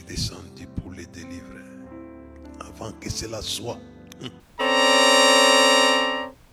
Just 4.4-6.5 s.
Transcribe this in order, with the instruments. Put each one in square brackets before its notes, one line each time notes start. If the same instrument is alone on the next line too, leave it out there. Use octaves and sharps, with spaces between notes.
[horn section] C4 C#4 A4 C#5 D5 A#5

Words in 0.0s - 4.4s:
descendu pour les délivrer. Avant que cela soit,